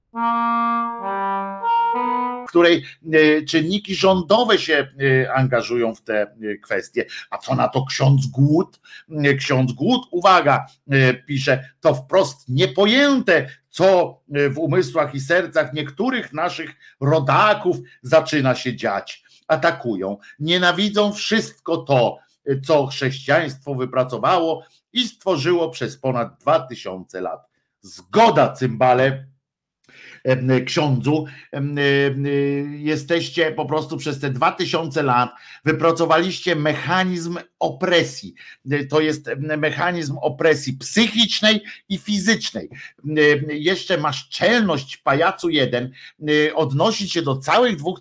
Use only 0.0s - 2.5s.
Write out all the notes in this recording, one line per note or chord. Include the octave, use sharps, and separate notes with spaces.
A#3
G3
A#4
B3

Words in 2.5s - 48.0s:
której czynniki rządowe się angażują w te kwestie. A co na to ksiądz Głód? Ksiądz Głód, uwaga, pisze, to wprost niepojęte, co w umysłach i sercach niektórych naszych rodaków zaczyna się dziać. Atakują, nienawidzą wszystko to, co chrześcijaństwo wypracowało i stworzyło przez ponad dwa tysiące lat. Zgoda, cymbale, ksiądzu, jesteście po prostu przez te dwa tysiące lat wypracowaliście mechanizm opresji. To jest mechanizm opresji psychicznej i fizycznej. Jeszcze masz czelność pajacu jeden odnosić się do całych dwóch